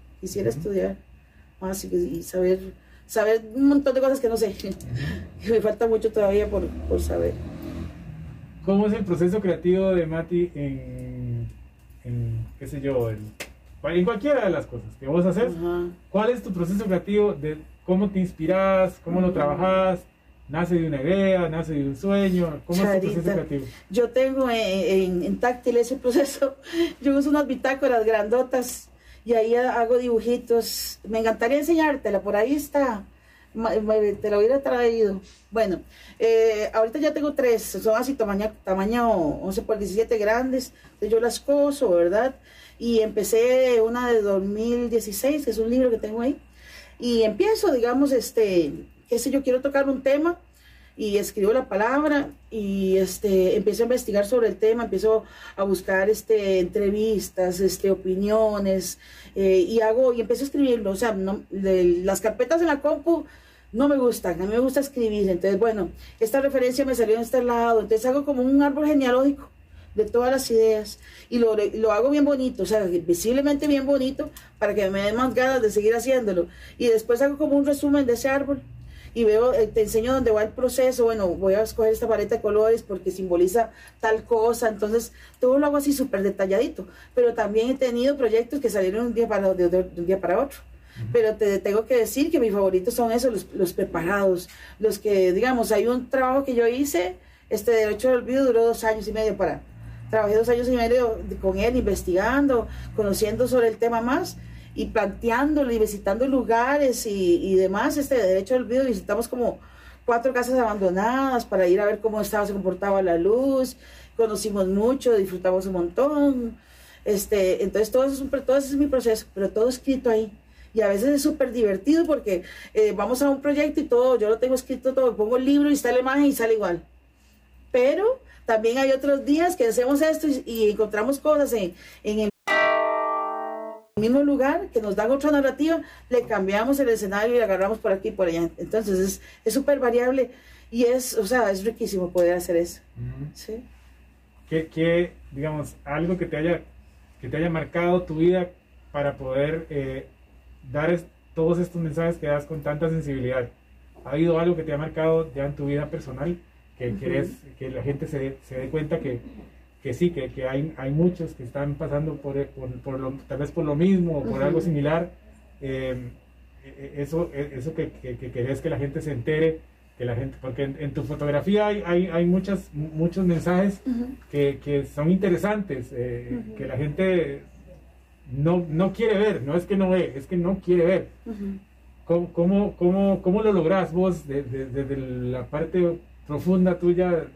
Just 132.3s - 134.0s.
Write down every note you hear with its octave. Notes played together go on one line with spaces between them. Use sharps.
A3 D#4 G4